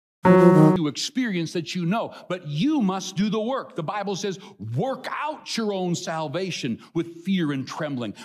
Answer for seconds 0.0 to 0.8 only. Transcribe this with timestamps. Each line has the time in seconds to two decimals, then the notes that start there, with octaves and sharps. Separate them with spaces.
0.24 F3 F#3
0.38 F3
0.53 D#3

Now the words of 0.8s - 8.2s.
you experience, that you know. But you must do the work. The Bible says, work out your own salvation with fear and trembling.